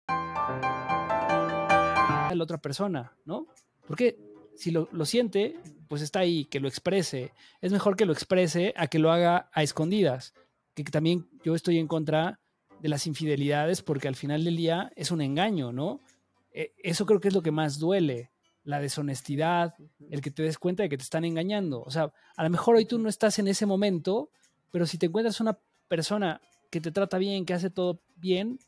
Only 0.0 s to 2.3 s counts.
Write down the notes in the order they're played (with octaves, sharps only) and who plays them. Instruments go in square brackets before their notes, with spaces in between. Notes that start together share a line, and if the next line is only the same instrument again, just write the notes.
[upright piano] E2 G5 C6
A5 D6
C3
G5 C6
E2 G5 C6
E5 A5
A5
E3 D5 G5
D5
E2 D5 G5
G5 C6
D3